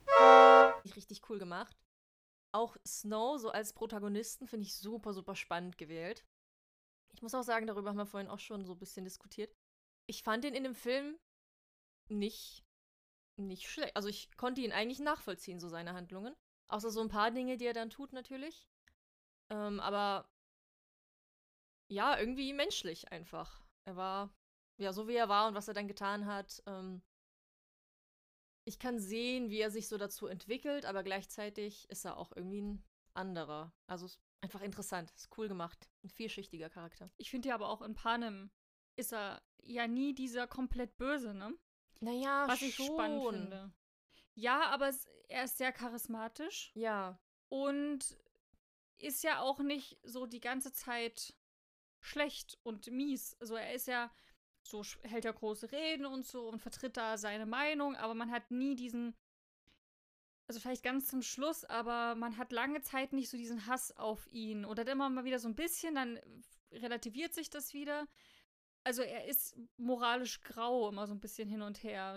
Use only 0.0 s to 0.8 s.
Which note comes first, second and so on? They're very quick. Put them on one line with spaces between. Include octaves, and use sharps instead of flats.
C#5 E5 A#4 C4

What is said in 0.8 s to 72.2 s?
ich richtig cool gemacht. Auch Snow so als Protagonisten finde ich super, super spannend gewählt. Ich muss auch sagen, darüber haben wir vorhin auch schon so ein bisschen diskutiert. Ich fand ihn in dem Film nicht, nicht schlecht. Also ich konnte ihn eigentlich nachvollziehen, so seine Handlungen. Außer so ein paar Dinge, die er dann tut, natürlich. Ähm, aber ja, irgendwie menschlich einfach. Er war, ja, so wie er war und was er dann getan hat. Ähm, ich kann sehen, wie er sich so dazu entwickelt, aber gleichzeitig ist er auch irgendwie ein anderer. Also ist einfach interessant, ist cool gemacht. Ein vielschichtiger Charakter. Ich finde ja aber auch in Panem ist er ja nie dieser komplett böse, ne? Naja, Was ich spannend finde. Ja, aber es, er ist sehr charismatisch Ja. und ist ja auch nicht so die ganze Zeit schlecht und mies. Also er ist ja so hält ja große Reden und so und vertritt da seine Meinung, aber man hat nie diesen also vielleicht ganz zum Schluss, aber man hat lange Zeit nicht so diesen Hass auf ihn oder immer mal wieder so ein bisschen, dann relativiert sich das wieder. Also er ist moralisch grau immer so ein bisschen hin und her.